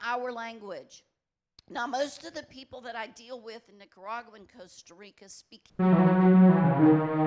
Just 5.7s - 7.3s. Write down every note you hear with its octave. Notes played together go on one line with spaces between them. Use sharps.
F#3
E3
F#3
F#3
F#3
E3
C#3
D#3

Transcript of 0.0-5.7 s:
our language. Now, most of the people that I deal with in Nicaragua and Costa Rica speak